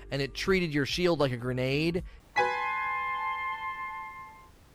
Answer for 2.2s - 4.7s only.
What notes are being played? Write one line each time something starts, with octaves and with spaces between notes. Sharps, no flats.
B4 G#5 A5 C6 B6